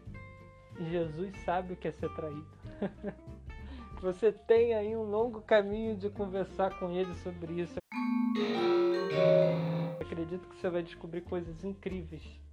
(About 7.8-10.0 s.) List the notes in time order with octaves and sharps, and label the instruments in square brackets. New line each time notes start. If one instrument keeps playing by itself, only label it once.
[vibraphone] A3 B3 C#6
[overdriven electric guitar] A#3 G#4 [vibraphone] A#4
[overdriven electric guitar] F#3 G5 [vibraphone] F4 B5 E6
[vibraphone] G4 A#4 C#6
[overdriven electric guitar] D3 E3 [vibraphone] F#4 C#5 D#5
[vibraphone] C5